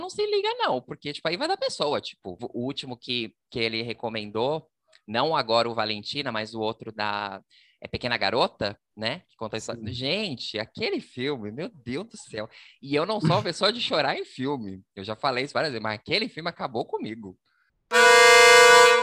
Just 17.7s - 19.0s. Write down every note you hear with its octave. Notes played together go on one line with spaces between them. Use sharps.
A#3 B4